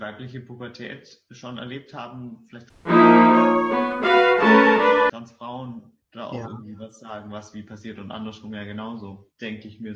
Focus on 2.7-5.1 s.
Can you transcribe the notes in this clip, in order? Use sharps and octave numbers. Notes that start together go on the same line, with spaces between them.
F3 A#3 D#4 E4
C#5
B3
F#4 B4 F5
A3 C#4 A#4 B4 A5
D4 B4